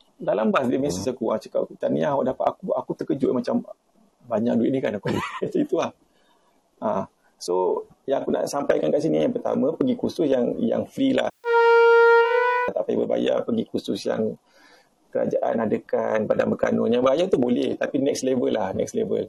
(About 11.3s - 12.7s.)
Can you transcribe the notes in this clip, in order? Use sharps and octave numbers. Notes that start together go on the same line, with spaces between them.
A#4
B4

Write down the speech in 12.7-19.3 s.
tak payah berbayar, pergi kursus yang kerajaan adakan pada Mekanun. Yang bayar tu boleh, tapi next level lah, next level.